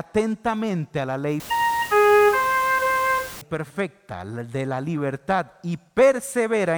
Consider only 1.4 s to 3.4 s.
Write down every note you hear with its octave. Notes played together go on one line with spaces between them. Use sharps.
A#5
G#4
C5
C5